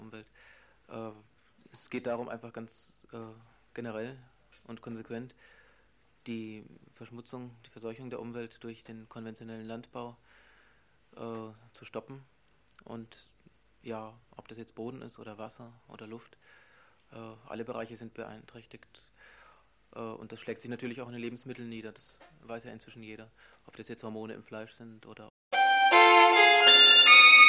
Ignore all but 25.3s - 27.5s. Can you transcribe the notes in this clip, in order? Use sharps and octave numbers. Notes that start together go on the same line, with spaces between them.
G5
F4 A4
G#4 F5
F6 A6
D#6 C#7